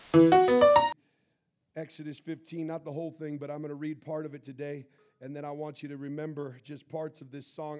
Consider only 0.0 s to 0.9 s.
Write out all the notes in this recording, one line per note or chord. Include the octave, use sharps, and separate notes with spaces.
E3
F#4
B3
D5
A#5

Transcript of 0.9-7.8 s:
Exodus 15, not the whole thing, but I'm going to read part of it today. And then I want you to remember just parts of this song.